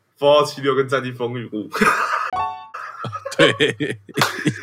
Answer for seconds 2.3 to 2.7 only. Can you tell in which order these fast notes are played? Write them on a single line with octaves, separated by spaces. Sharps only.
F#5 C#6 A5